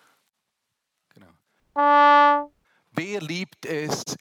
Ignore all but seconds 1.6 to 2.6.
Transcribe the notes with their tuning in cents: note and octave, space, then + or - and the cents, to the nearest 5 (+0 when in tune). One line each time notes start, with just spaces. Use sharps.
D4 -20